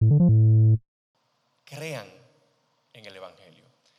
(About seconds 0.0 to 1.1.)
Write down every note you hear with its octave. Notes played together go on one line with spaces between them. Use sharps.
A2
D3
F3
A2